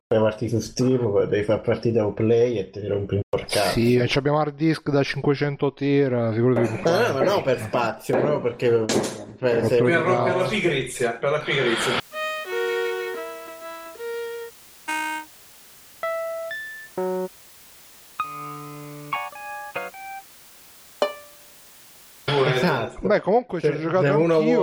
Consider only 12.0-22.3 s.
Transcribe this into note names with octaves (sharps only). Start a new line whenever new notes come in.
D#5
F#4 A#4
E4
E4
A#4
D#4
E5
A6
F#3
D3 D#6
D5 F#5 G#5 A#5 C#6
D5 G#5
F#3 D#4 B4 C#5 F5
G5
D5